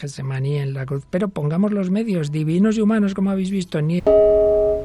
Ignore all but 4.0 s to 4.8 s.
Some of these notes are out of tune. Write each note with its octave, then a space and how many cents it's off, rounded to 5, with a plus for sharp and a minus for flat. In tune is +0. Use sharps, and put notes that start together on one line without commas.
C#4 +20 G#4 +0 D#5 +30